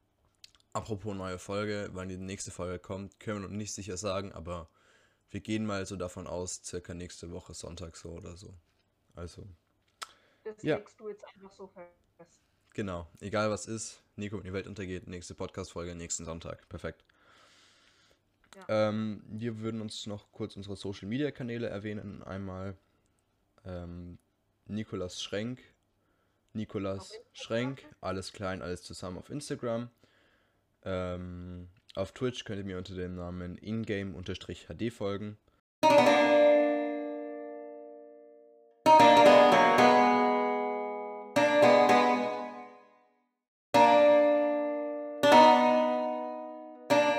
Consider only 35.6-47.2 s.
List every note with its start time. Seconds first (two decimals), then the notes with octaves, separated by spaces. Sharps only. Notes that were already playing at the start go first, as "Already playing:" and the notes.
35.83 D#4
35.90 D4
35.98 B3
36.06 A#3 D4
38.86 D#4
38.99 A#3 D4
39.17 A#3
39.25 G#3 B3
39.52 F#3 A#3
39.78 G#3 B3
41.36 A#3 D4
41.62 G#3 B3
41.89 G#3 B3
43.74 A#3 D4
45.23 D4
45.32 B3 D#4
46.90 A#3 D4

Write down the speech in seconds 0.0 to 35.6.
Apropos neue Folge, wann die nächste Folge kommt, können wir noch nicht sicher sagen, aber wir gehen mal so davon aus, circa nächste Woche Sonntag so oder so. Also. Das ja. legst du jetzt einfach so fest. Genau, egal was ist, Nico, wenn die Welt untergeht, nächste Podcast-Folge nächsten Sonntag. Perfekt. Ja. Ähm, wir würden uns noch kurz unsere Social Media Kanäle erwähnen. Einmal ähm, Nikolas Schrenk, Nikolas Schrenk, alles klein, alles zusammen auf Instagram. Ähm, auf Twitch könnt ihr mir unter dem Namen ingame-hd folgen.